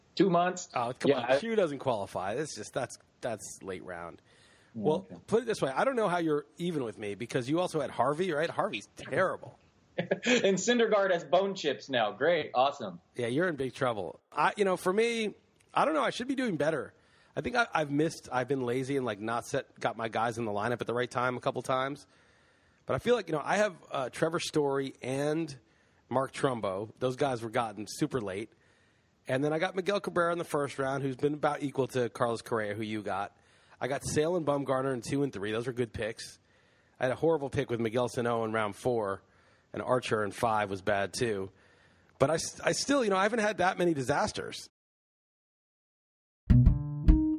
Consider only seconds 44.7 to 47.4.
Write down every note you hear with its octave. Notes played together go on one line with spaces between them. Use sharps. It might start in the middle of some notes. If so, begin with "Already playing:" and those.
B2
D3
D#4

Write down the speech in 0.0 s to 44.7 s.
two months. Oh, come yeah, on. Hugh doesn't qualify. That's just that's that's late round. Well, okay. put it this way: I don't know how you're even with me because you also had Harvey, right? Harvey's terrible. and Syndergaard has bone chips now. Great, awesome. Yeah, you're in big trouble. I, you know, for me, I don't know. I should be doing better. I think I, I've missed. I've been lazy and like not set got my guys in the lineup at the right time a couple times. But I feel like you know I have uh, Trevor Story and Mark Trumbo. Those guys were gotten super late, and then I got Miguel Cabrera in the first round, who's been about equal to Carlos Correa, who you got. I got Sale and Bumgarner in two and three. Those were good picks. I had a horrible pick with Miguel Sano in round four, and Archer in five was bad too. But I, I still, you know, I haven't had that many disasters.